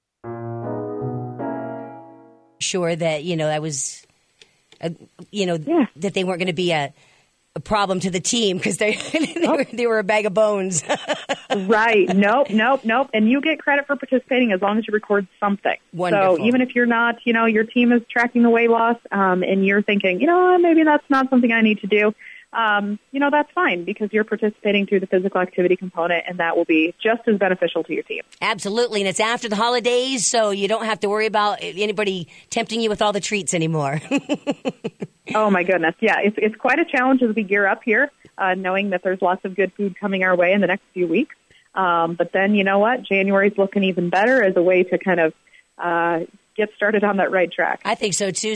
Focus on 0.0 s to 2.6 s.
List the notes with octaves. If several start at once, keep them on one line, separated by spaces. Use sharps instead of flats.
A#2
G#3 B3 D#4
B2
A#3 C#4 E4